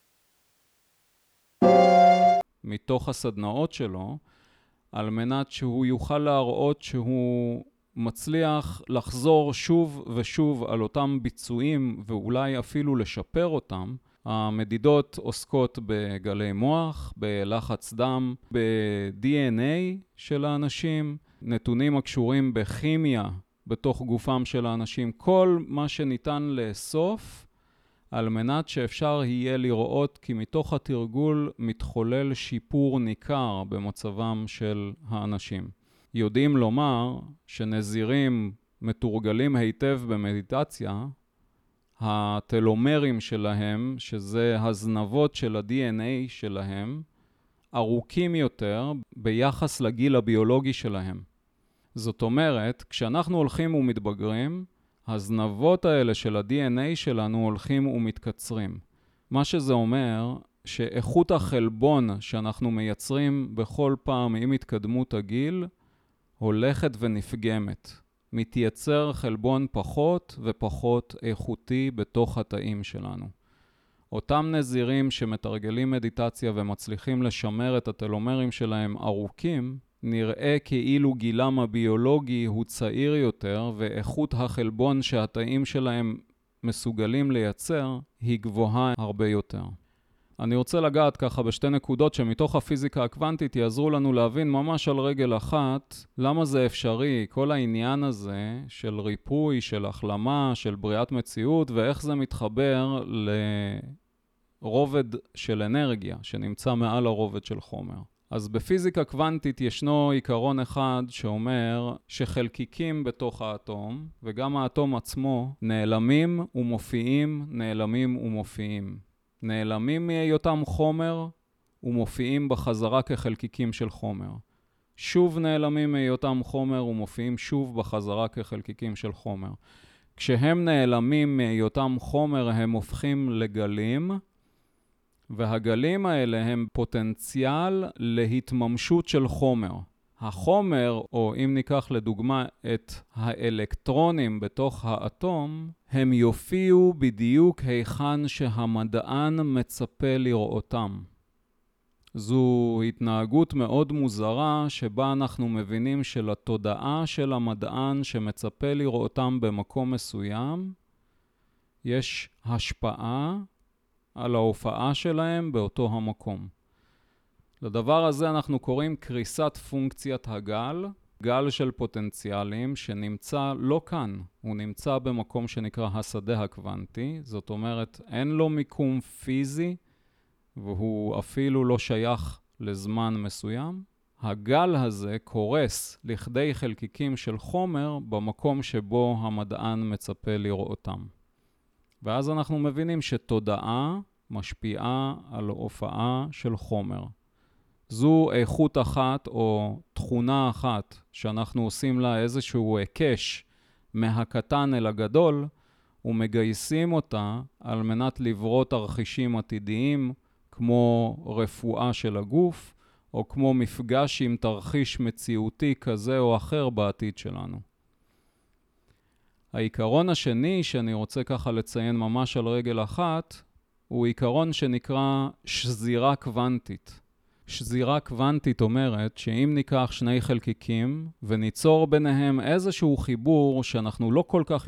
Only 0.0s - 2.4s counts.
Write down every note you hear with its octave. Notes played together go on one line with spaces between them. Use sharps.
F#3 G4 C5 F5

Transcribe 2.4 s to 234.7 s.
מתוך הסדנאות שלו, על מנת שהוא יוכל להראות שהוא מצליח לחזור שוב ושוב על אותם ביצועים ואולי אפילו לשפר אותם. המדידות עוסקות בגלי מוח, בלחץ דם, ב-DNA של האנשים, נתונים הקשורים בכימיה בתוך גופם של האנשים, כל מה שניתן לאסוף על מנת שאפשר יהיה לראות כי מתוך התרגול מתחולל שיפור ניכר במצבם של האנשים. יודעים לומר שנזירים מתורגלים היטב במדיטציה, הטלומרים שלהם, שזה הזנבות של ה-DNA שלהם, ארוכים יותר ביחס לגיל הביולוגי שלהם. זאת אומרת, כשאנחנו הולכים ומתבגרים, הזנבות האלה של ה-DNA שלנו הולכים ומתקצרים. מה שזה אומר, שאיכות החלבון שאנחנו מייצרים בכל פעם עם התקדמות הגיל, הולכת ונפגמת. מתייצר חלבון פחות ופחות איכותי בתוך התאים שלנו. אותם נזירים שמתרגלים מדיטציה ומצליחים לשמר את הטלומרים שלהם ארוכים, נראה כאילו גילם הביולוגי הוא צעיר יותר ואיכות החלבון שהתאים שלהם מסוגלים לייצר היא גבוהה הרבה יותר. אני רוצה לגעת ככה בשתי נקודות שמתוך הפיזיקה הקוונטית יעזרו לנו להבין ממש על רגל אחת למה זה אפשרי, כל העניין הזה של ריפוי, של החלמה, של בריאת מציאות ואיך זה מתחבר לרובד של אנרגיה שנמצא מעל הרובד של חומר. אז בפיזיקה קוונטית ישנו עיקרון אחד שאומר שחלקיקים בתוך האטום, וגם האטום עצמו, נעלמים ומופיעים, נעלמים ומופיעים. נעלמים מהיותם חומר ומופיעים בחזרה כחלקיקים של חומר. שוב נעלמים מהיותם חומר ומופיעים שוב בחזרה כחלקיקים של חומר. כשהם נעלמים מהיותם חומר הם הופכים לגלים, והגלים האלה הם פוטנציאל להתממשות של חומר. החומר, או אם ניקח לדוגמה את האלקטרונים בתוך האטום, הם יופיעו בדיוק היכן שהמדען מצפה לראותם. זו התנהגות מאוד מוזרה שבה אנחנו מבינים שלתודעה של המדען שמצפה לראותם במקום מסוים, יש השפעה על ההופעה שלהם באותו המקום. לדבר הזה אנחנו קוראים קריסת פונקציית הגל, גל של פוטנציאלים שנמצא לא כאן, הוא נמצא במקום שנקרא השדה הקוונטי, זאת אומרת אין לו מיקום פיזי והוא אפילו לא שייך לזמן מסוים. הגל הזה קורס לכדי חלקיקים של חומר במקום שבו המדען מצפה לראותם. ואז אנחנו מבינים שתודעה משפיעה על הופעה של חומר. זו איכות אחת או תכונה אחת שאנחנו עושים לה איזשהו היקש מהקטן אל הגדול ומגייסים אותה על מנת לברוא תרחישים עתידיים כמו רפואה של הגוף או כמו מפגש עם תרחיש מציאותי כזה או אחר בעתיד שלנו. העיקרון השני שאני רוצה ככה לציין ממש על רגל אחת הוא עיקרון שנקרא שזירה קוונטית. שזירה קוונטית אומרת שאם ניקח שני חלקיקים וניצור ביניהם איזשהו חיבור שאנחנו לא כל כך